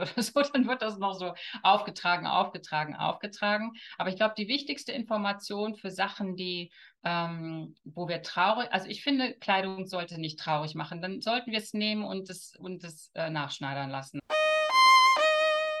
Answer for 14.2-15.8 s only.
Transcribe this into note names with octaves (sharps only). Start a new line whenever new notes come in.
D#5
C6
D#5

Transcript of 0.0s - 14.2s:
oder so. Dann wird das noch so aufgetragen, aufgetragen, aufgetragen. Aber ich glaube, die wichtigste Information für Sachen, die, ähm, wo wir traurig, also ich finde, Kleidung sollte nicht traurig machen. Dann sollten wir es nehmen und es und äh, nachschneidern lassen.